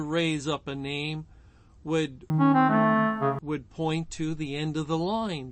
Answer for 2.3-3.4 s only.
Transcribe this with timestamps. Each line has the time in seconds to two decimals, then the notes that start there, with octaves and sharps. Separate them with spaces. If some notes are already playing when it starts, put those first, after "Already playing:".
Already playing: D#3
2.39 C#4
2.54 C4
2.69 A3
3.21 C#3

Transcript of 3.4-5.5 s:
would point to the end of the line,